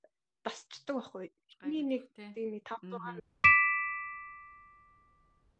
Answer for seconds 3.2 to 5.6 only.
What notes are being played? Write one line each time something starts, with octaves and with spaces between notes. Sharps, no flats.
D6 B6 D7 E7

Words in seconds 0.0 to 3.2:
басчдаг байхгүй. Би нэг тийм нэг 5 6 Мгм.